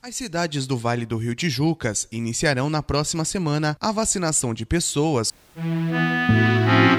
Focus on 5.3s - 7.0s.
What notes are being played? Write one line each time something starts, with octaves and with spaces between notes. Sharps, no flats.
E3
B3
A2 A3 E4 F#4
F3 C4 C#4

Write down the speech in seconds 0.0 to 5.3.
As cidades do Vale do Rio Tijucas iniciarão na próxima semana a vacinação de pessoas